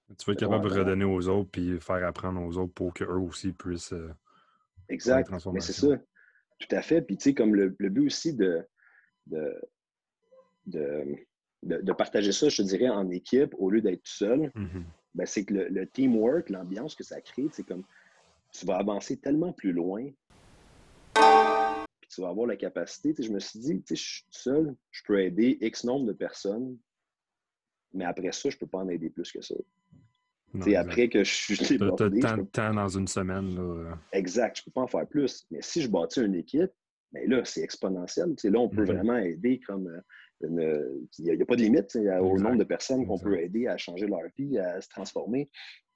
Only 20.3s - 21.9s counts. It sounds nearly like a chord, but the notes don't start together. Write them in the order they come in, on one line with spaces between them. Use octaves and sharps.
A3 D#4 G4